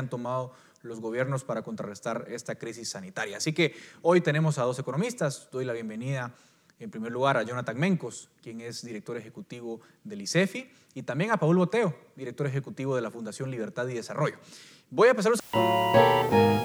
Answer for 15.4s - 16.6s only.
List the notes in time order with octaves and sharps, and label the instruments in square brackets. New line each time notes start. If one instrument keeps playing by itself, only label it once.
[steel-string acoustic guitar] A2 F#3 F4 [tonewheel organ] A#5 B5
[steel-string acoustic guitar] D#2 B2 [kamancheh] G4 A4 [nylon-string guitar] A#4 C#5
[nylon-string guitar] G#2 A#4 [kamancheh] A#3 G#5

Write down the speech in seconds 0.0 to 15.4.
han tomado los gobiernos para contrarrestar esta crisis sanitaria. Así que hoy tenemos a dos economistas. Doy la bienvenida en primer lugar a Jonathan Mencos, quien es director ejecutivo del ICEFI, y también a Paul Boteo, director ejecutivo de la Fundación Libertad y Desarrollo. Voy a pasarles